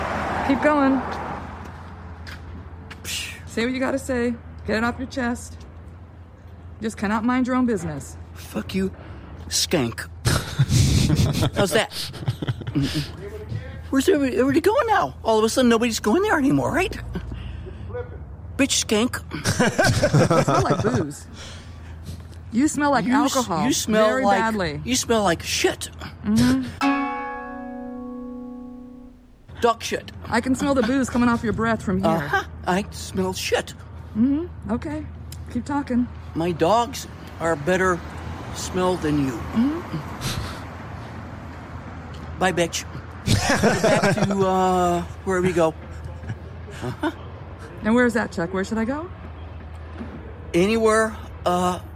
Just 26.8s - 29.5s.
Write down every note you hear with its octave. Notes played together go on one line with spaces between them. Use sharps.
B3 C#4 E6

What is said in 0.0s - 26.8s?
Keep going. Say what you gotta say. Get it off your chest. Just cannot mind your own business. Fuck you, skank. How's that? Where's everybody, everybody going now? All of a sudden, nobody's going there anymore, right? Bitch, skank. You smell like booze. You smell like You s- alcohol. you smell very like- badly. You smell like shit. Mhm.